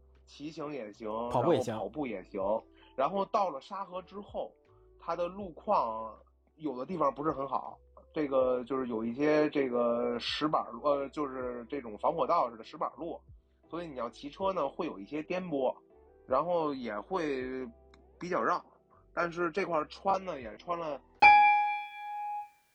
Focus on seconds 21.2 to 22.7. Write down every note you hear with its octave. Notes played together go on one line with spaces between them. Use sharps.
G#5 D7